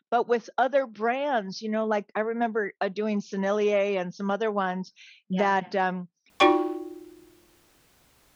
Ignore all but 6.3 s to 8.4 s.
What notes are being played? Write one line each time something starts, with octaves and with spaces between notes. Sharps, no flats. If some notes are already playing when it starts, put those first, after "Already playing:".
D#4 F4 F#4 D5 G5 C#6